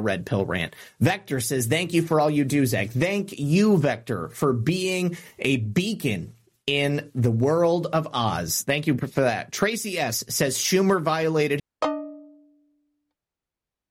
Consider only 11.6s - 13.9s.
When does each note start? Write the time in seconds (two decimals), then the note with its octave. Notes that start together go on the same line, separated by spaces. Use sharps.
11.82 D4 D#5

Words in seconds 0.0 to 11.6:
red pill rant. Vector says, thank you for all you do, Zak. Thank you, Vector, for being a beacon in the world of Oz. Thank you for that. Tracy S says Schumer violated